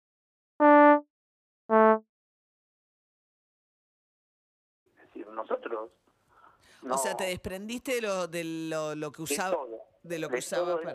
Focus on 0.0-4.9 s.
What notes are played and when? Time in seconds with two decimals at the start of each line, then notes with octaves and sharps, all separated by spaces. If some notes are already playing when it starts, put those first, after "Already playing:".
0.61 D4
1.71 A3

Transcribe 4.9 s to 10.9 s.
Decir, nosotros... No, O sea, te desprendiste de lo, de lo, lo que de usaba. todo. De lo que De usaba todo, para.